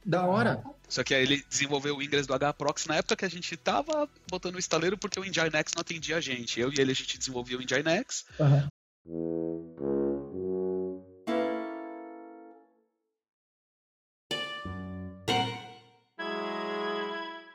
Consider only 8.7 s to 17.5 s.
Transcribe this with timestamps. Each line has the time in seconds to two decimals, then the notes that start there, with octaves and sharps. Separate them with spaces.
9.08 E2
9.79 C#2
10.32 F#2
11.27 A#3 C#4 E4 A4 B4 E5
14.31 D5
14.65 F#2
15.28 A#2 G3 C4 A#4 C5 F#5
16.19 F#3 G#3 E4 G#4 G#6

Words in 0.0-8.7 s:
Da hora. Só que aí ele desenvolveu o Ingress do H-Proxy na época que a gente tava botando o estaleiro porque o Nginx não atendia a gente. Eu e ele a gente desenvolvia o Nginx, Aham.